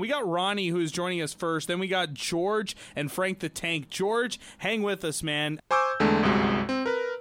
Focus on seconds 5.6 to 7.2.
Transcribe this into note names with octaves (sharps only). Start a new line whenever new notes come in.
C5 G#5 C#6 D6 E6 G6
E2 D3 G#3 A3 D4
G1 C2 F#2 C3 G#3 F#4
C4
A#4 B4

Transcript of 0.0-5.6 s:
We got Ronnie who is joining us first. Then we got George and Frank the Tank. George, hang with us, man.